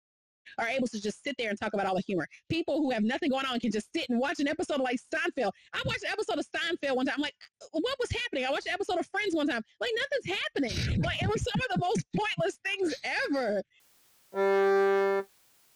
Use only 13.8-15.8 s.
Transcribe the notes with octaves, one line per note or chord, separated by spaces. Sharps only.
G3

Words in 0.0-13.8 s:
are able to just sit there and talk about all the humor. People who have nothing going on can just sit and watch an episode of like Seinfeld. I watched an episode of Seinfeld one time. I'm like, what was happening? I watched an episode of Friends one time. Like nothing's happening. Like it was some of the most pointless things ever.